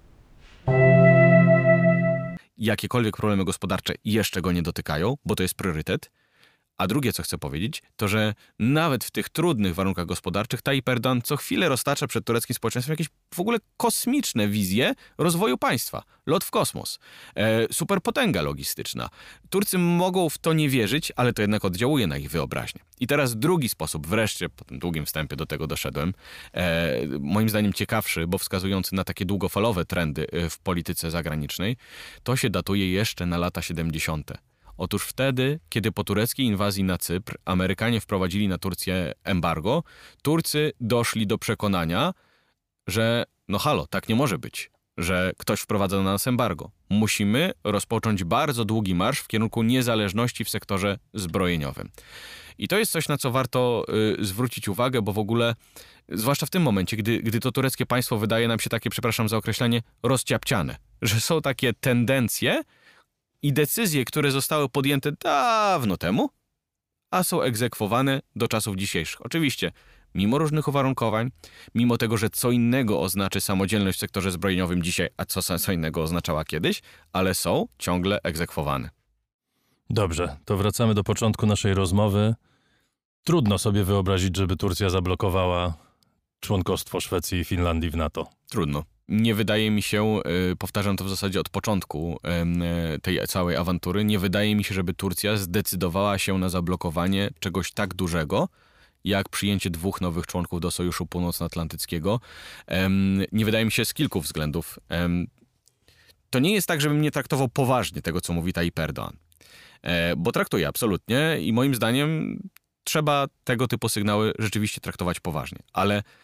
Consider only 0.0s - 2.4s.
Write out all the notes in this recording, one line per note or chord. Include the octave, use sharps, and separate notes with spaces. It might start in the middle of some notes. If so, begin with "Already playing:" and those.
C3 F3 E5